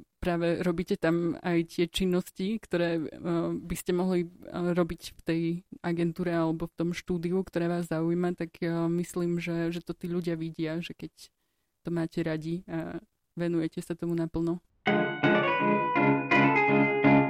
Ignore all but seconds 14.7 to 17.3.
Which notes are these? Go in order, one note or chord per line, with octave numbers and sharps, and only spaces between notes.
D3 F3 G#3 F#5
D3 F3 G#3 F#5
D5
C#5
B4
D3 F3 G#3
C#3 G#3 D4 F4
C#3 G#3 D4 F4 B4
A4
G#4
C#3 G#3 D4 F4
C#3 G#3 D4 F4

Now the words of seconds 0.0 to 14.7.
práve robíte tam aj tie činnosti, ktoré by ste mohli robiť v tej agentúre alebo v tom štúdiu, ktoré vás zaujíma, tak myslím, že, že to tí ľudia vidia, že keď to máte radi a venujete sa tomu naplno.